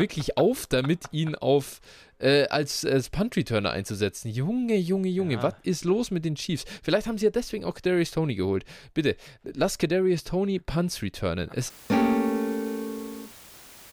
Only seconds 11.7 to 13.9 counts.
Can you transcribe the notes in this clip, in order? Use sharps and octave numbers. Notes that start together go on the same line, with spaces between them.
A3 A#3 C#4 G4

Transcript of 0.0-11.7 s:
wirklich auf damit, ihn auf äh, als, als Punt-Returner einzusetzen. Junge, Junge, Junge, ja. was ist los mit den Chiefs? Vielleicht haben sie ja deswegen auch Kadarius Tony geholt. Bitte, lass Kadarius Tony Punts returnen. Es